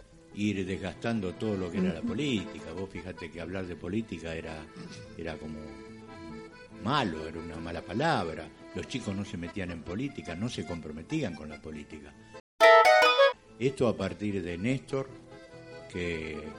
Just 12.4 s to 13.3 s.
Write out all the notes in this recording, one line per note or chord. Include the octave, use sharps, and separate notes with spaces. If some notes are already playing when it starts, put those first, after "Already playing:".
A4 A#4 E5
D#5 F#5
B4 D#6
C#5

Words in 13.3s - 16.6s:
Esto a partir de Néstor, que